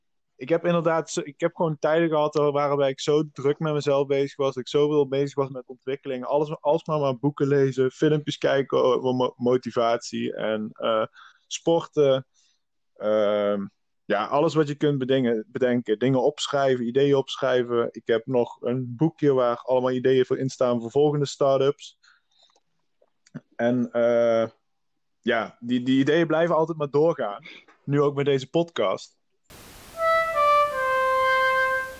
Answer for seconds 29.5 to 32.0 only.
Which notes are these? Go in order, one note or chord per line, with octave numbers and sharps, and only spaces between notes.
E5
D5
C5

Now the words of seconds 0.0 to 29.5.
ik heb inderdaad, ik heb gewoon tijden gehad waarbij ik zo druk met mezelf bezig was. Ik zoveel bezig was met ontwikkeling. Alles, alsmaar maar boeken lezen, filmpjes kijken over motivatie en uh, sporten. Uh, ja, alles wat je kunt bedenken, bedenken. Dingen opschrijven, ideeën opschrijven. Ik heb nog een boekje waar allemaal ideeën voor in staan voor volgende start-ups. En uh, ja, die, die ideeën blijven altijd maar doorgaan. Nu ook met deze podcast.